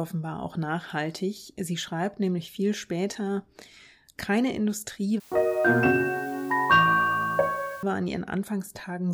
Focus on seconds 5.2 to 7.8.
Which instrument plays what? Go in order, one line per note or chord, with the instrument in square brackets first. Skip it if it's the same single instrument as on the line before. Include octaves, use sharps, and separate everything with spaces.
[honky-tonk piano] F#4 A#4 D#5
[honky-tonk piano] B2 A#3 F4 [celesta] G6
[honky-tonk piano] C#3 F#4 E7
[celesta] A5 B5 A#6
[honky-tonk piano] A1 E3 D6 [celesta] C#6 G6 F7
[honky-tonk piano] C#5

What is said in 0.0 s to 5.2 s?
offenbar auch nachhaltig. Sie schreibt nämlich viel später, keine Industrie